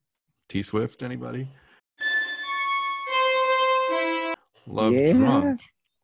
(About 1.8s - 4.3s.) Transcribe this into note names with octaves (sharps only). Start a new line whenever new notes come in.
A6
C#6
C5
C5
E4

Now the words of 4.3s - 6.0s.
Love Yeah. drunk.